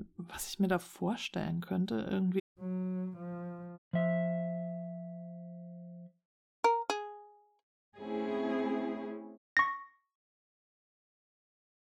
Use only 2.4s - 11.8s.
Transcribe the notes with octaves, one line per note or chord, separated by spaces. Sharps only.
F#3
F3
F3 E5
A#4
G#4
A3 C4 C#4 E4 G#4
C#6 A#6